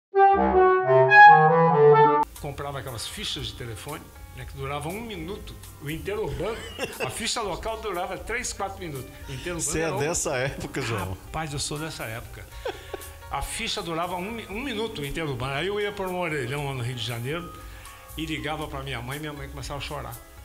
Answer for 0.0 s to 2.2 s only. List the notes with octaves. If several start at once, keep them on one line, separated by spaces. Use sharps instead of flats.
G4
C2
F#4
C3
G#5
D#3
E3
D3
A4
D4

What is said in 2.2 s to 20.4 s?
comprava aquelas fichas de telefone, né, que duravam um minuto. O interurbano, a ficha local durava três, quatro minutos. Você é dessa época, João? Rapaz, eu sou dessa época. A ficha durava um, um minuto o interurbano. Aí eu ia para um orelhão lá no Rio de Janeiro e ligava para minha mãe e minha mãe começava a chorar.